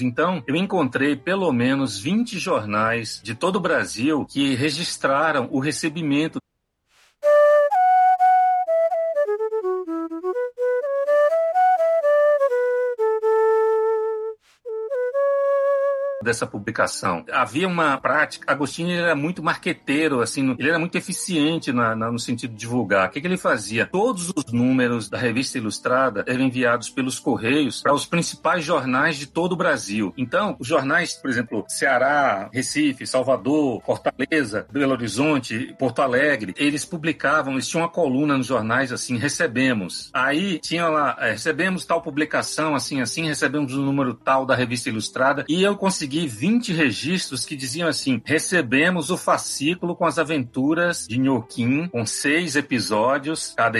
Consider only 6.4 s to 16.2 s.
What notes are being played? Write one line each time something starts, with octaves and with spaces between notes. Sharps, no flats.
D5
G#5
F#5
F#5
E5
F#5
E5
D5
G#4
A4
A4
F#4
E4
E4
F#4
B4
B4
D5
C#5
D5
E5
F#5
E5
D5
C#5
B4
A4
A4
B4
A4
C#5
B4
C#5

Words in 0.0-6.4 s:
Então, eu encontrei pelo menos 20 jornais de todo o Brasil que registraram o recebimento